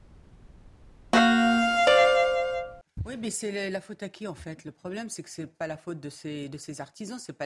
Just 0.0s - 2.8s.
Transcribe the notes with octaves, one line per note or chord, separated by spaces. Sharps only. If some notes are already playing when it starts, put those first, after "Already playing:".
A#3 F#4 F5 G6
C5 D5